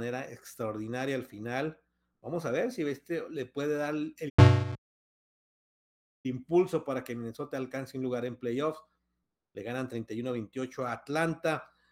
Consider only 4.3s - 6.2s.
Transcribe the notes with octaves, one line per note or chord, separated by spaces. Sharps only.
G2 B2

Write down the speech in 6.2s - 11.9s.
impulso para que Minnesota alcance un lugar en playoffs. Le ganan 31-28 a Atlanta.